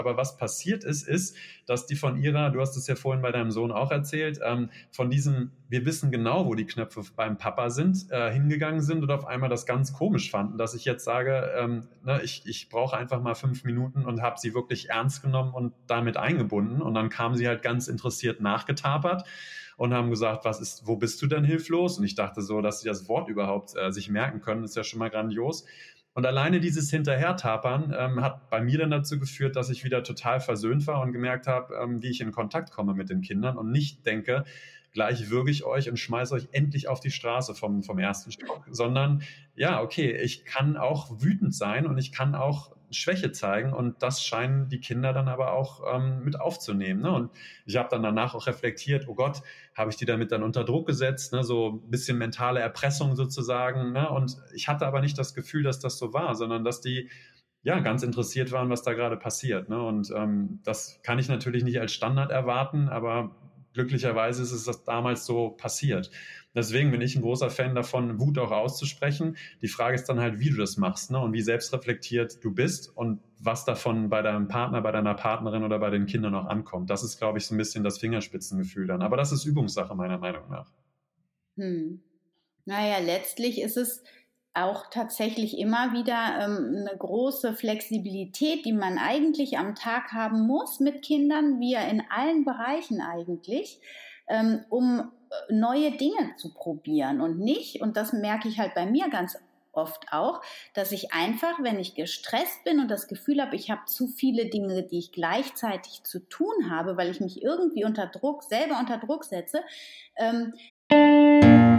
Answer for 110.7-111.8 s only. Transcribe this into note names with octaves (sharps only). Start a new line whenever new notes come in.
D4
A#2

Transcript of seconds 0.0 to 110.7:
Aber was passiert ist, ist, dass die von ihrer, du hast es ja vorhin bei deinem Sohn auch erzählt, ähm, von diesem, wir wissen genau, wo die Knöpfe beim Papa sind, äh, hingegangen sind und auf einmal das ganz komisch fanden, dass ich jetzt sage, ähm, ne, ich, ich brauche einfach mal fünf Minuten und habe sie wirklich ernst genommen und damit eingebunden. Und dann kamen sie halt ganz interessiert nachgetapert und haben gesagt, was ist, wo bist du denn hilflos? Und ich dachte so, dass sie das Wort überhaupt äh, sich merken können, ist ja schon mal grandios. Und alleine dieses Hinterhertapern ähm, hat bei mir dann dazu geführt, dass ich wieder total versöhnt war und gemerkt habe, ähm, wie ich in Kontakt komme mit den Kindern und nicht denke, gleich würge ich euch und schmeiße euch endlich auf die Straße vom, vom ersten Stock, sondern ja, okay, ich kann auch wütend sein und ich kann auch Schwäche zeigen und das scheinen die Kinder dann aber auch ähm, mit aufzunehmen. Ne? Und ich habe dann danach auch reflektiert, oh Gott, habe ich die damit dann unter Druck gesetzt, ne? so ein bisschen mentale Erpressung sozusagen. Ne? Und ich hatte aber nicht das Gefühl, dass das so war, sondern dass die ja ganz interessiert waren, was da gerade passiert. Ne? Und ähm, das kann ich natürlich nicht als Standard erwarten, aber glücklicherweise ist es das damals so passiert. Deswegen bin ich ein großer Fan davon, Wut auch auszusprechen. Die Frage ist dann halt, wie du das machst ne? und wie selbstreflektiert du bist und was davon bei deinem Partner, bei deiner Partnerin oder bei den Kindern auch ankommt. Das ist, glaube ich, so ein bisschen das Fingerspitzengefühl dann. Aber das ist Übungssache meiner Meinung nach. Hm. Naja, letztlich ist es auch tatsächlich immer wieder ähm, eine große Flexibilität, die man eigentlich am Tag haben muss mit Kindern, wie in allen Bereichen eigentlich, ähm, um äh, neue Dinge zu probieren und nicht, und das merke ich halt bei mir ganz oft auch, dass ich einfach, wenn ich gestresst bin und das Gefühl habe, ich habe zu viele Dinge, die ich gleichzeitig zu tun habe, weil ich mich irgendwie unter Druck, selber unter Druck setze, ähm,